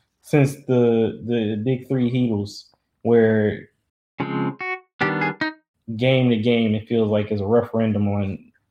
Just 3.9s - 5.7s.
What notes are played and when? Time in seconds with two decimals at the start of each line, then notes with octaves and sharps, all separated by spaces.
4.20 C#3 F3 G#3 C4
4.61 F#4
5.01 D#3 G3 B3 D4 G4
5.21 G#4
5.41 D#4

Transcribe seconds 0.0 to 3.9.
since the the big three Heatles where